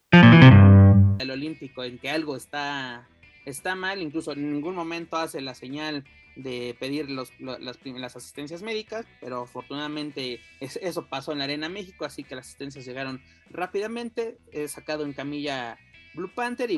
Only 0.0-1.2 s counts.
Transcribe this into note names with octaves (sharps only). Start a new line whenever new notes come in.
F3
A#2
E3
C3
G2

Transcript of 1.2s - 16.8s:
el olímpico en que algo está está mal, incluso en ningún momento hace la señal de pedir los, las, asistencias médicas, pero afortunadamente eso pasó en la Arena México, así que las asistencias llegaron rápidamente, he sacado en camilla Blue Panther y